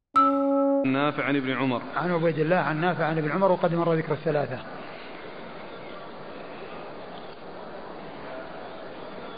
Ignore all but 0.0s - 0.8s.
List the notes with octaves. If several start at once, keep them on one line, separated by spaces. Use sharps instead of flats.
C#4 E6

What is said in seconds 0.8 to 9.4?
نافع عن ابن عمر. عن عبيد الله عن نافع عن ابن عمر وقد مر ذكر الثلاثة.